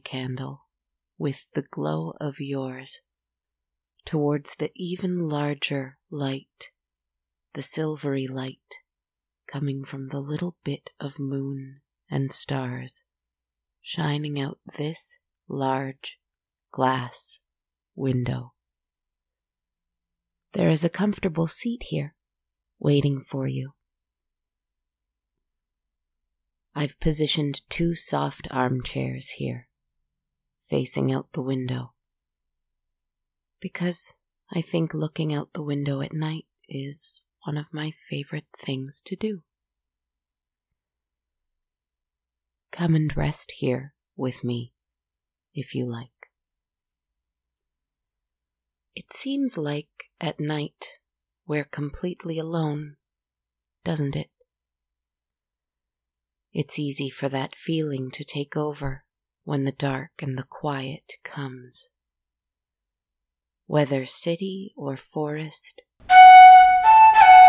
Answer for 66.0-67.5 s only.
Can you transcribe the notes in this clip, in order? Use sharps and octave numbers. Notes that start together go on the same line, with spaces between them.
F#5
A5
A5
F#5